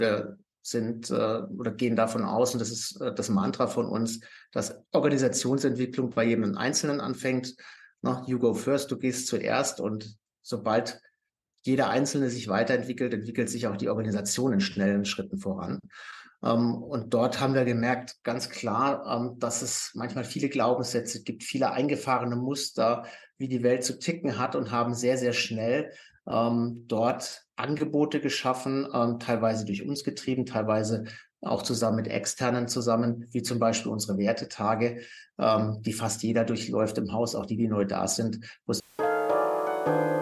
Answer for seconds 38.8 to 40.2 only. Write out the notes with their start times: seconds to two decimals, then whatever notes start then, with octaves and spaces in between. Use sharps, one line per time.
38.99 D#3 G#4 A4 C#5 F5
39.29 E3 F#3 D5
39.67 F#5
39.86 D#3 F3 D4 G#4 B4 G5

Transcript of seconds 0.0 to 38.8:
wir sind äh, oder gehen davon aus, und das ist äh, das Mantra von uns, dass Organisationsentwicklung bei jedem Einzelnen anfängt. Na, you go first, du gehst zuerst und sobald jeder Einzelne sich weiterentwickelt, entwickelt sich auch die Organisation in schnellen Schritten voran. Ähm, und dort haben wir gemerkt, ganz klar, ähm, dass es manchmal viele Glaubenssätze gibt, viele eingefahrene Muster, wie die Welt zu ticken hat und haben sehr, sehr schnell ähm, dort Angebote geschaffen, teilweise durch uns getrieben, teilweise auch zusammen mit externen zusammen, wie zum Beispiel unsere Wertetage, ähm, die fast jeder durchläuft im Haus, auch die, die neu da sind, wo es